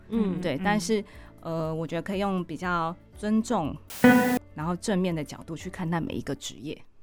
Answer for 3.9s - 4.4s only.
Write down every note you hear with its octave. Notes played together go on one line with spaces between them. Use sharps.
B3